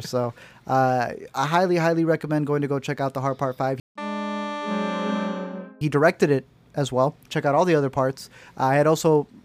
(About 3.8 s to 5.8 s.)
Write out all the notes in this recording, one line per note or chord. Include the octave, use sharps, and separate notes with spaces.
G#3 D4
F#3 G#3 C4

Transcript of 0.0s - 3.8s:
So uh, I highly, highly recommend going to go check out the Heart Part Five.